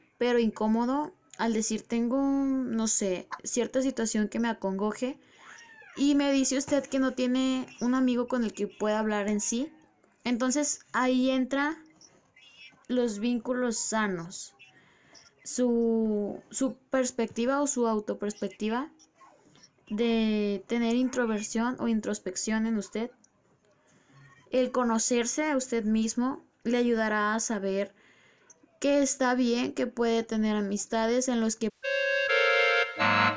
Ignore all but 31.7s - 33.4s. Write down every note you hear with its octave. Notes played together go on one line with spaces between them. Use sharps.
C5 C#5
A4 A#4 C5 C#5 F5
G#2 F#3 G#3 A#3 A5 E6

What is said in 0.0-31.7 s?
pero incómodo al decir tengo, no sé, cierta situación que me acongoje y me dice usted que no tiene un amigo con el que pueda hablar en sí, entonces ahí entra los vínculos sanos, su, su perspectiva o su autoperspectiva de tener introversión o introspección en usted. El conocerse a usted mismo le ayudará a saber que está bien, que puede tener amistades en los que